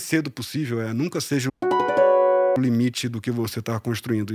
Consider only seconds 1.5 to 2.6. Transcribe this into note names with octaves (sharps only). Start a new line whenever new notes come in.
F#4
B5
B4
D5
C#5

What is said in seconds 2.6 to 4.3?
o limite do que você está construindo.